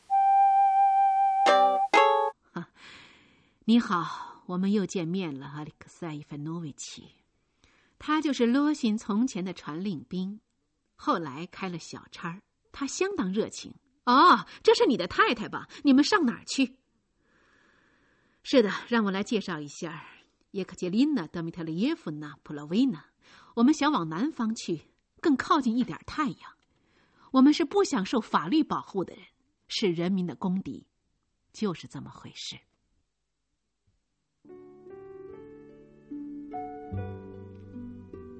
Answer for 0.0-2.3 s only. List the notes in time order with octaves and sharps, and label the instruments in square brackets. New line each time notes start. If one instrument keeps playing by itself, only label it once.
[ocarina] G5
[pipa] G3 C4 D5
G#4 A4 C#5